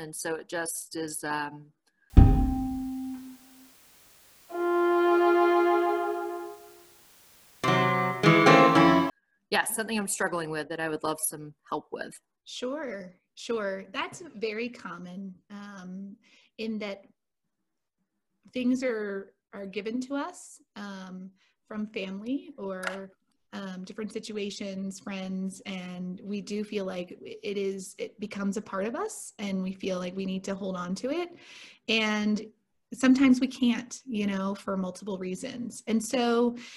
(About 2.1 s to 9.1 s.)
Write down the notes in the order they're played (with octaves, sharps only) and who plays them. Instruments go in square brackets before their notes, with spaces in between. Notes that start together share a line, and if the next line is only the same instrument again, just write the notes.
[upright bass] C4
[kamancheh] F4 G#4
[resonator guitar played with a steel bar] C3 F#3
E3 G#3
E3 A3 A#3 C4 C#4
F2 C#4 E4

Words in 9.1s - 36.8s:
yeah, something I'm struggling with that I would love some help with. Sure, sure. That's very common um, in that things are are given to us um, from family or um, different situations, friends, and we do feel like it is it becomes a part of us, and we feel like we need to hold on to it. And sometimes we can't, you know, for multiple reasons. And so,